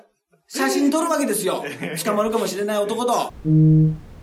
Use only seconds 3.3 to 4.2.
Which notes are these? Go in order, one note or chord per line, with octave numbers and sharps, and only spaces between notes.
D#3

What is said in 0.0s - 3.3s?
写真撮るわけですよ。捕まるかもしれない男と。